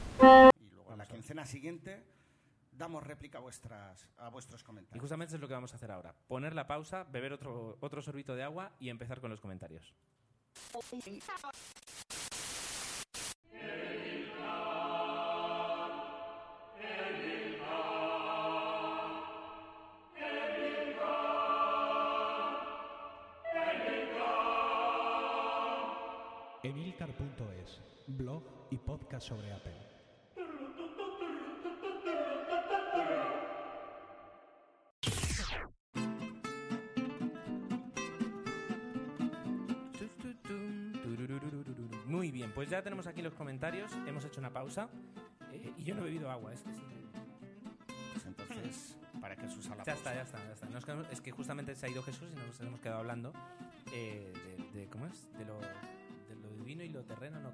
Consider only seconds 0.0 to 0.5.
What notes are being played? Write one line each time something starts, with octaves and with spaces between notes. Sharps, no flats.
C4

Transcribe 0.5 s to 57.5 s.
Y luego en la quincena siguiente damos réplica a, vuestras, a vuestros Y comentarios. justamente es lo que vamos a hacer ahora. Poner la pausa, beber otro, otro sorbito de agua y empezar con los comentarios. Emilcar.es, blog y podcast sobre Apple. Ya tenemos aquí los comentarios. Hemos hecho una pausa. eh, y yo no he bebido agua, es que sí. Pues entonces, ¿para qué se usa la Ya pausa? está, ya está, ya está. Nos quedamos- es que justamente se ha ido Jesús y nos hemos quedado hablando eh, de, de- ¿cómo es? De lo, de lo divino y lo terreno, ¿no?